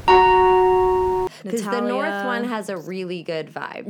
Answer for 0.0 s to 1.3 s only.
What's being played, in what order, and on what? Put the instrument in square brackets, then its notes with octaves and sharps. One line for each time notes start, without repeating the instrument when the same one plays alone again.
[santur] F#4 [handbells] A#5